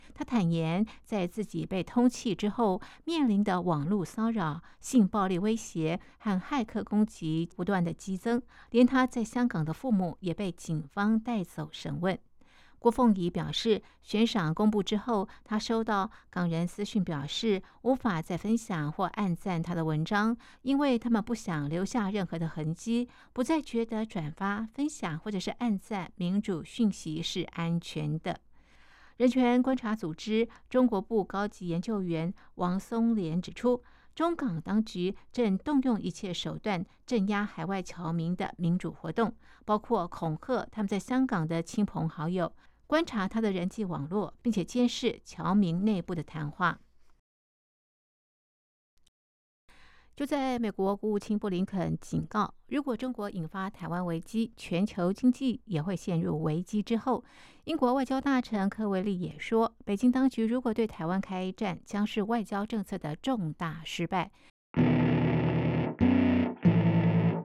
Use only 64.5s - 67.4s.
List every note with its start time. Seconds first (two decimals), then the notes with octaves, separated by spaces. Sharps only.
64.77 E2 B2 D#3
66.00 F#2 B3 C#4
66.65 A1 A2 E3 F3